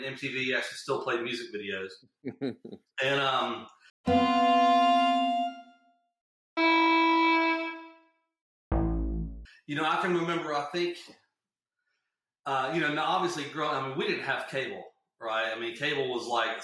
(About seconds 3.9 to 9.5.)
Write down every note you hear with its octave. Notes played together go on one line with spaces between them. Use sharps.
B3 C4 F4 F5
E4
A1